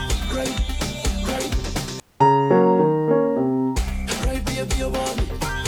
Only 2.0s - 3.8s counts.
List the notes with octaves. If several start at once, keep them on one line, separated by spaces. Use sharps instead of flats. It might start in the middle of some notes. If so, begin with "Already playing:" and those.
C#3 A#5
F#3 A#3 C#4
D#3
A#3 C#4
C3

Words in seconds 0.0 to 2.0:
Right, right,